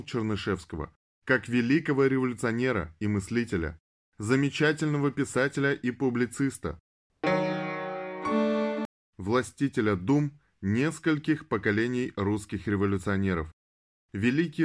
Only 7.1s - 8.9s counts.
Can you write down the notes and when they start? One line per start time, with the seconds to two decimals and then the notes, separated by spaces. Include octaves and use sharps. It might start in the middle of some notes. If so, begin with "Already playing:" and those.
7.24 D#3 F#3
8.25 A3 D4 C#6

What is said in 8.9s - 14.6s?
властителя дум нескольких поколений русских революционеров. Великий